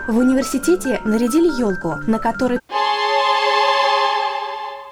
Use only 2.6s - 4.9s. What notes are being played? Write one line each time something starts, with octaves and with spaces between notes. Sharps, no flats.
G#4 C#5 A5 C6